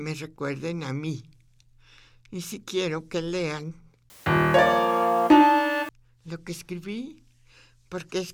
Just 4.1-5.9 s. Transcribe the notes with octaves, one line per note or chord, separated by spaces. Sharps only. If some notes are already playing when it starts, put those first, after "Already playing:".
D#1
F3 A#3 C#5 D5
D4 D#4 A5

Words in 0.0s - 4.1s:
me recuerden a mí. Y si quiero que lean